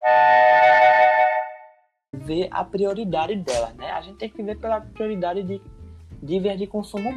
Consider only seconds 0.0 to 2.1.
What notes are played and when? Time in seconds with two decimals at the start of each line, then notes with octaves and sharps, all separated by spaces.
0.01 D#5 F#5 A5